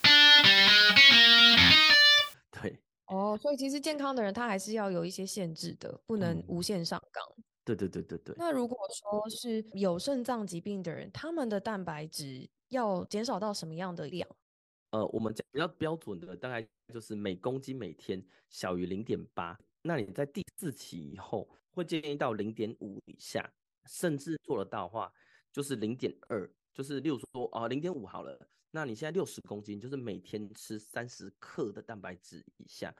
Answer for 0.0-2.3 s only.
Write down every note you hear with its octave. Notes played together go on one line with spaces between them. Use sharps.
D4
G3
G#3
C#4
A#3
F2
D#4
D5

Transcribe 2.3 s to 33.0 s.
对。哦，所以其实健康的人他还是要有一些限制的，不能无限上纲。嗯、对对对对对。那如果说是有肾脏疾病的人，他们的蛋白质要减少到什么样的量？呃，我们讲比较标准的，大概就是每公斤每天小于零点八。那你在第四期以后，会建议到零点五以下，甚至做得到的话，就是零点二。就是例如说啊，零点五好了，那你现在六十公斤，就是每天吃三十克的蛋白质以下。